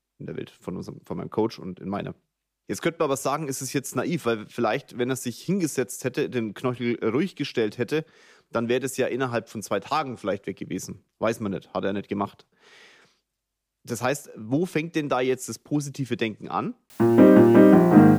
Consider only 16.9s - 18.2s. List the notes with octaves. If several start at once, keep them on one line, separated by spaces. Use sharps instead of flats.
A#2
G3 C4 D#4
A#2
G3 C4 D#4
A#1
G#2 D#3 A#3